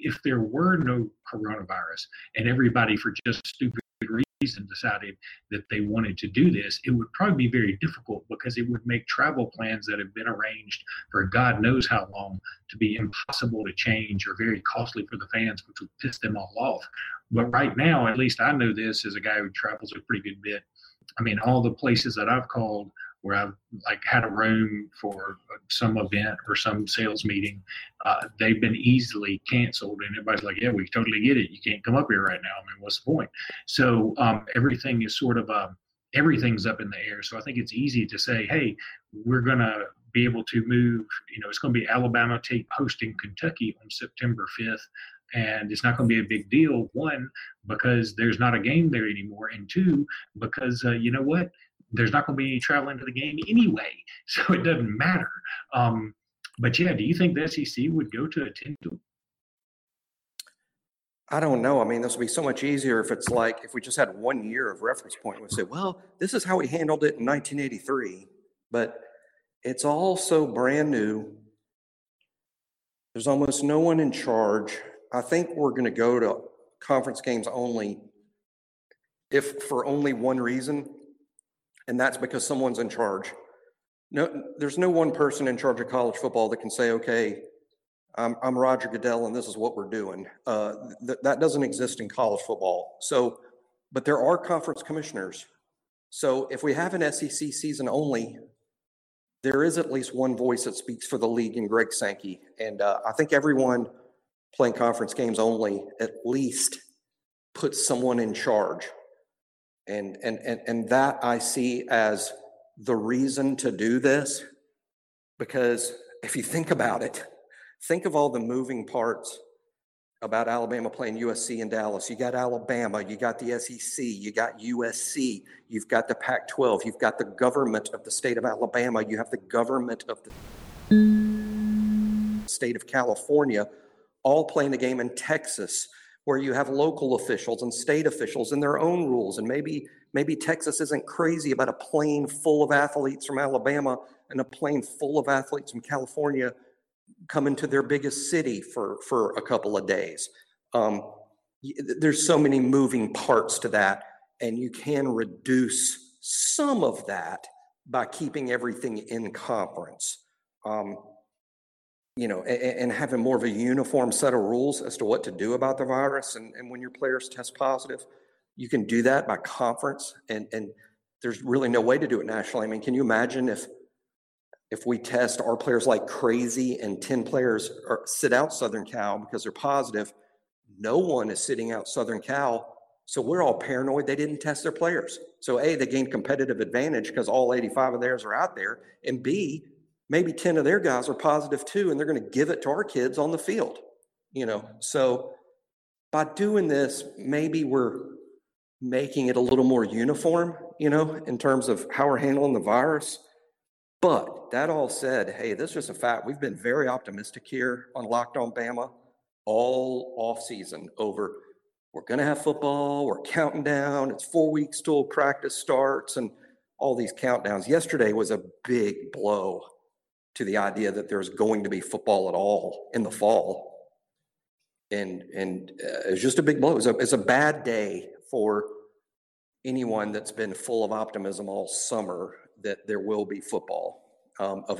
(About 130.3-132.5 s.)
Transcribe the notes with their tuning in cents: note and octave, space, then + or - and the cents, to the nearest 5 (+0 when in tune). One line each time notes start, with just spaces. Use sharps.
G#3 +45